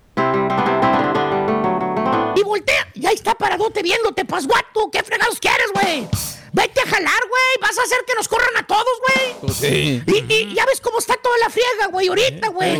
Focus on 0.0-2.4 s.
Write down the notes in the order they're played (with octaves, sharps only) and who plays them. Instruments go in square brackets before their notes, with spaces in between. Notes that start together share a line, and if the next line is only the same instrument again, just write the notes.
[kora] C3 C4 E4
G3
G3 C4
B3 D4
C3 C4 E4
G2 C4 E4
B3 D4
D3 C4
D3 B3 D4
G3
A3
F#3
F#3
A3
C4
A2 B3 D4